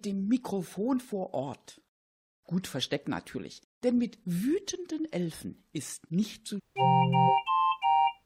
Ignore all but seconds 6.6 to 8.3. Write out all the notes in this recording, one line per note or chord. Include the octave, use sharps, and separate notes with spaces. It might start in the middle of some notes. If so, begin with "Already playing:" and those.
C3 F3 G5 A#5
G5 A#5
A5 C6
G5 A#5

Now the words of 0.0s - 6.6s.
dem Mikrofon vor Ort. Gut versteckt natürlich, denn mit wütenden Elfen ist nicht zu